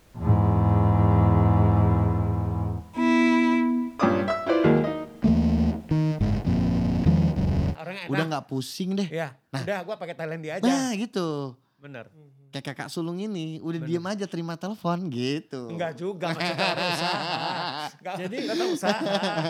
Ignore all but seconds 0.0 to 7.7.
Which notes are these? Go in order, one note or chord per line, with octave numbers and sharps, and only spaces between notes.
E2 G#2
B3 E4
G2 A#2 C#4 D4 D6 D#6
E5 E6
E4 F4 B4 C5 D5
D#2 F#3 G#3 A#3
D#4 D#5
D#2 E3 A3 A#3
D#3
F#1 G#2
G1 F2 A#2
E2 D#3 F3 G#3
D#1 C#2 F#2